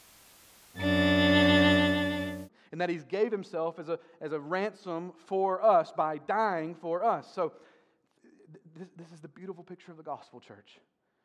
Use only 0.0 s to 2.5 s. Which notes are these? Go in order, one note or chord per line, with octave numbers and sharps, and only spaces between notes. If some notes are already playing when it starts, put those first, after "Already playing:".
F#2 D4 A6